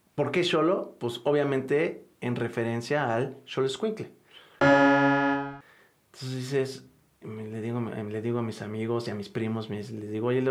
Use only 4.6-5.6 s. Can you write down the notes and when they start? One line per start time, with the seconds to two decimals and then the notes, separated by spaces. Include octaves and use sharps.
4.61 C#3